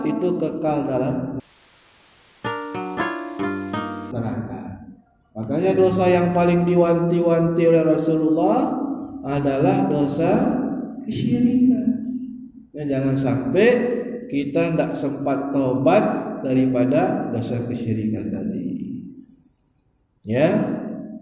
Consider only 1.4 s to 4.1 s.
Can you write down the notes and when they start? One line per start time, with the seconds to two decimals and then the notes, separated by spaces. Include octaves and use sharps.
2.44 D4 A#4
2.74 F#3
2.97 D4 E4 F4 C#5
3.39 G2 F4
3.73 A#3 D#4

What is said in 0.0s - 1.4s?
itu kekal dalam